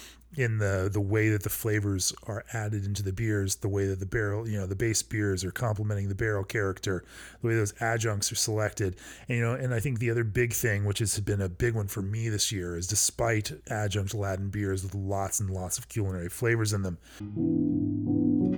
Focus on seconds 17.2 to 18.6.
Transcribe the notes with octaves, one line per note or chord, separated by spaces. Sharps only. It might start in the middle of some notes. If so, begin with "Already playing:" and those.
Already playing: G#2
E3 B3 D4
G#2
E3 B3 D4
F#3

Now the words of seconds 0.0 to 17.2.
in the the way that the flavors are added into the beers, the way that the barrel, you know, the base beers are complementing the barrel character, the way those adjuncts are selected, and you know, and I think the other big thing, which has been a big one for me this year, is despite adjunct Latin beers with lots and lots of culinary flavors in them,